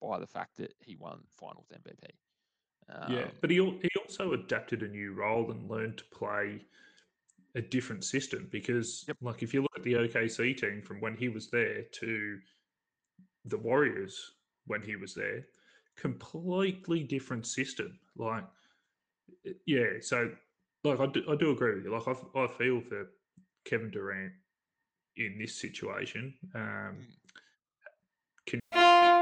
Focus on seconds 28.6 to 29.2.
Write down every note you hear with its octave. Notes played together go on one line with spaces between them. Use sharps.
F4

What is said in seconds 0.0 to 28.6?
by the fact that he won Finals MVP. Um, yeah, but he he also adapted a new role and learned to play a different system because, yep. like, if you look at the OKC team from when he was there to the Warriors when he was there, completely different system. Like, yeah, so like I do, I do agree with you. Like, I, I feel for Kevin Durant in this situation. Um, mm can